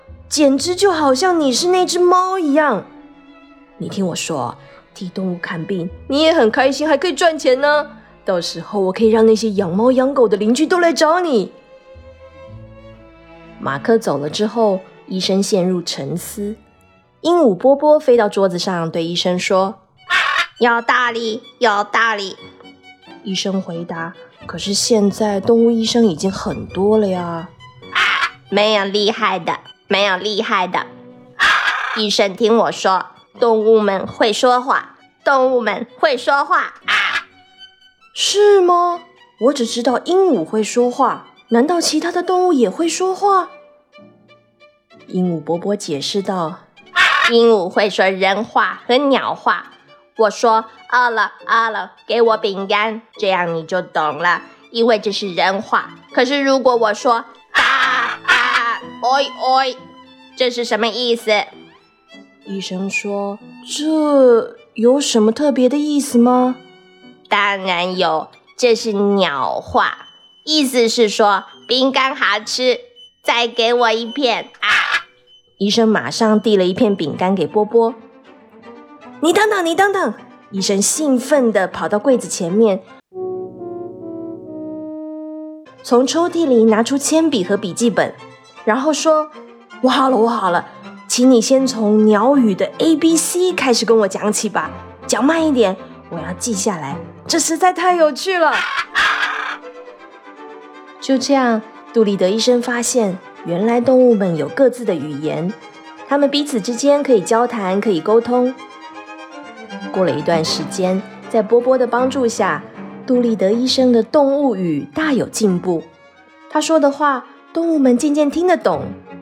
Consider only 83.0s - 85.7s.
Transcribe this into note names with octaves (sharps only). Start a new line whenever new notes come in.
B1 A2 F#3 F#4
F4
E4
D#4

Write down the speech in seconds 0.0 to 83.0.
简直就好像你是那只猫一样。”你听我说，替动物看病，你也很开心，还可以赚钱呢。到时候我可以让那些养猫养狗的邻居都来找你。马克走了之后，医生陷入沉思。鹦鹉波波飞到桌子上，对医生说：“有道理，有道理。”医生回答：“可是现在动物医生已经很多了呀。”没有厉害的，没有厉害的。医生，听我说，动物们会说话，动物们会说话啊！是吗？我只知道鹦鹉会说话，难道其他的动物也会说话？鹦鹉伯伯解释道。鹦鹉会说人话和鸟话。我说饿了饿了，给我饼干，这样你就懂了，因为这是人话。可是如果我说啊 啊，oi oi，这是什么意思？医生说这有什么特别的意思吗？当然有，这是鸟话，意思是说饼干好吃，再给我一片啊。医生马上递了一片饼干给波波。你等等，你等等！医生兴奋地跑到柜子前面，